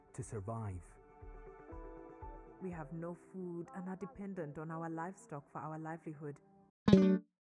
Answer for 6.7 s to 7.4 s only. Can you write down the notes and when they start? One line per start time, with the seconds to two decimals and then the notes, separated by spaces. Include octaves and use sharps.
6.88 G#3
6.92 F#3
6.97 D4
7.02 A3